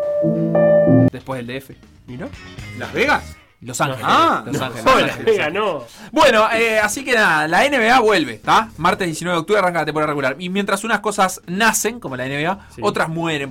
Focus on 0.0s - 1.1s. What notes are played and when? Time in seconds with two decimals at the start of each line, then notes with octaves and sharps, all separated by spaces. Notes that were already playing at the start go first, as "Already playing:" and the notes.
Already playing: D5
0.22 E3 A3 E4
0.55 D5
0.87 A#2 F3 C4 F4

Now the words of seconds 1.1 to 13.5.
Después del DF. ¿Mira? ¿Las Vegas? Los Ángeles. Ah, Los no, Ángeles. No, Los Las Ángeles. Vegas no. Bueno, eh, así que nada, la NBA vuelve, ¿está? Martes 19 de octubre arranca la temporada regular. Y mientras unas cosas nacen, como la NBA, Sí. otras mueren.